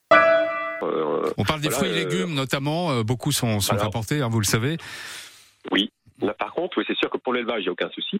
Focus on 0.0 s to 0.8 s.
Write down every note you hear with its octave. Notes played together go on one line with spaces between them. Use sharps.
E5 D6 F#6 G#6 D7